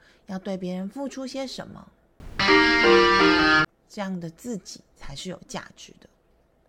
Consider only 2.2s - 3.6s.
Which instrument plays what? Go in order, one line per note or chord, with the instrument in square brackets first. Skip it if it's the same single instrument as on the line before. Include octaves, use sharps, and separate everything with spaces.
[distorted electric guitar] G3
[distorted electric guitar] A#3 [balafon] D#4 G4
[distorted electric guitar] G3 [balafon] F4 A#4
[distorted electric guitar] F3 [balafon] D#4 G4
[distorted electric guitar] D#3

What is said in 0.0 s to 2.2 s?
要对别人付出些什么，